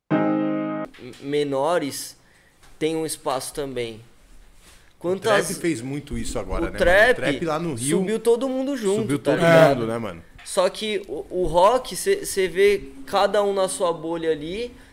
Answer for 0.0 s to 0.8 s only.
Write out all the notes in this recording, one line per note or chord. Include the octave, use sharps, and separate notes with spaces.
D#3 G#3 C4 D#4 C5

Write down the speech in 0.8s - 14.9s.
menores tem um espaço também. O Quantas trap fez muito isso agora, o né? trap, mano? O trap lá no Rio subiu todo mundo junto, subiu tá todo ligado? mundo, né, mano? Só que o, o rock, você vê cada um na sua bolha ali,